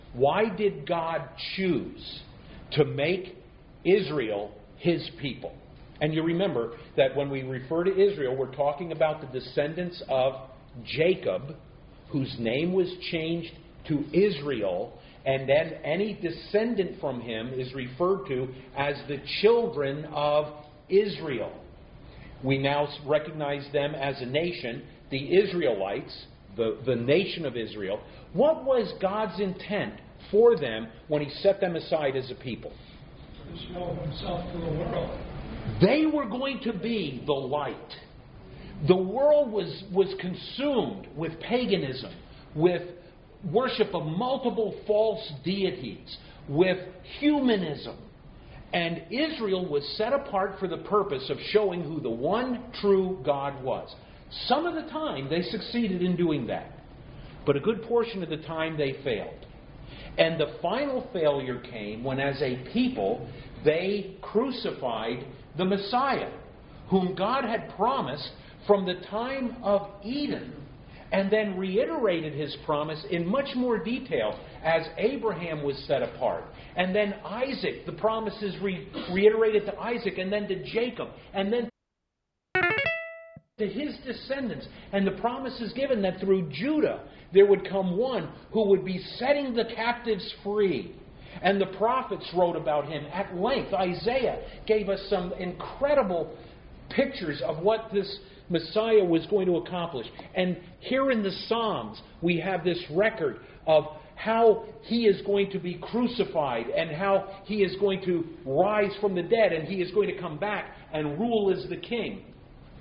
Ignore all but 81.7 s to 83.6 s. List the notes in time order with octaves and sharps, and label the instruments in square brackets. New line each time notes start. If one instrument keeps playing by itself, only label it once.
[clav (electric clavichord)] F#4
F4
A4
C#5
E5